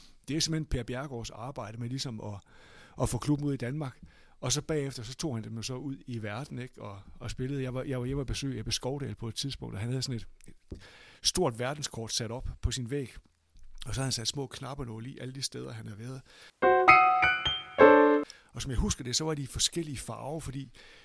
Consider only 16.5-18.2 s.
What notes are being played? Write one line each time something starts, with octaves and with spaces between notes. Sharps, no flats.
F#4 C5
F#5 D#6 E6 C7 C#7 D#7
F#6 C#7 D7
G7
D4 A4 C5 C#5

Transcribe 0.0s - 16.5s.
Det er simpelthen Per Bjergårds arbejde med ligesom at, at få klubben ud i Danmark. Og så bagefter, så tog han dem så ud i verden, ikke? Og, og spillede. Jeg var, jeg var hjemme og besøge Ebbe Skovdal på et tidspunkt, og han havde sådan et, et stort verdenskort sat op på sin væg. Og så havde han sat små knapper i alle de steder, han havde været.